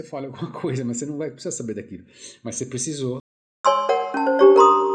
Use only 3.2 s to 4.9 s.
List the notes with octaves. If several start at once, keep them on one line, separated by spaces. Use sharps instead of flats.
C#5 G#5 C6 E6
A#4 C#5 F#5
C#4 A5
C5
D4 G4 C#5
A#4 A#5 C6 D#6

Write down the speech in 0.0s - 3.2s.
fale alguma coisa, mas você não vai precisar saber daquilo. Mas você precisou